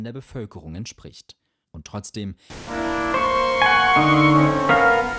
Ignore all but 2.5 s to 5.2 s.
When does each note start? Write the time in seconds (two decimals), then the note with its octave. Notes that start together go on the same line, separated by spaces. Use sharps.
2.67 A#3 D4 E4
3.14 A#3 C5 C6 C#6
3.62 F#5 G#5
3.96 D3 D#4
4.32 A3 C4 C#4
4.69 B3 A#4 F5